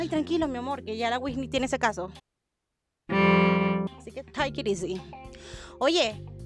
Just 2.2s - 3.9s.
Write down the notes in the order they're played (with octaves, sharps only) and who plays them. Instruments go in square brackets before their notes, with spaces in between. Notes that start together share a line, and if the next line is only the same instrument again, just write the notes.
[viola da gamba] F2 G3